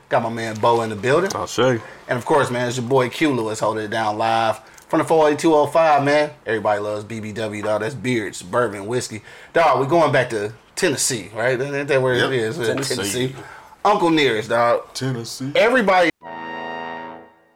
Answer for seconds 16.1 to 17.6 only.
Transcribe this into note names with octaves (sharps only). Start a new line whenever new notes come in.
E2 A2 A#5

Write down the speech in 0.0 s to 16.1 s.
Got my man Bo in the building. I'll show you. And of course, man, it's your boy Q Lewis holding it down live from the 48205, man. Everybody loves BBW, dog. That's Beards, Bourbon, Whiskey. Dog, we're going back to Tennessee, right? Ain't that where Yep, it is? Tennessee. Tennessee. Uncle Nearest, dog. Tennessee. Everybody